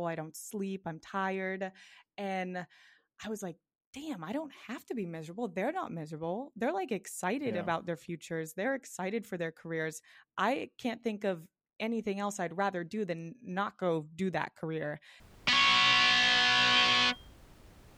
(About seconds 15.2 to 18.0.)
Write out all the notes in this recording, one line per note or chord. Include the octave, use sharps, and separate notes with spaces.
B3 C#5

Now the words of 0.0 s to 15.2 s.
I don't sleep. I'm tired. And I was like, damn, I don't have to be miserable. They're not miserable. They're like excited yeah. about their futures. They're excited for their careers. I can't think of anything else I'd rather do than not go do that career.